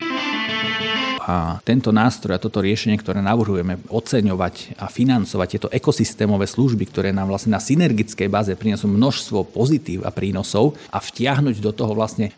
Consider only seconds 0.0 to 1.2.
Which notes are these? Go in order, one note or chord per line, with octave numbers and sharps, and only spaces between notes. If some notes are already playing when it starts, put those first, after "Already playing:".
E4
C4
D4
A3
A3
A3
A3
C4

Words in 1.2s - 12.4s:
A tento nástroj a toto riešenie, ktoré navrhujeme oceňovať a financovať tieto ekosystémové služby, ktoré nám vlastne na synergickej báze prinesú množstvo pozitív a prínosov a vtiahnuť do toho vlastne